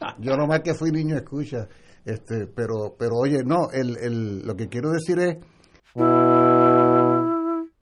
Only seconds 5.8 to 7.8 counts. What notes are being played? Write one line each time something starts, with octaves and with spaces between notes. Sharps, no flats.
B2 E4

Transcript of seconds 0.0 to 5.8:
Yo nomás que fui niño escucha, este, pero, pero oye, no, el, el, lo que quiero decir es